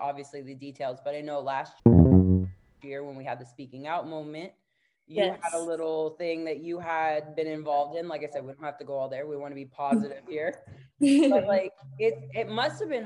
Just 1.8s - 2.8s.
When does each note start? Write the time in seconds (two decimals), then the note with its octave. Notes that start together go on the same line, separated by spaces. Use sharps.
1.86 A#2
1.92 F2
1.99 E2
2.05 C3
2.12 F#2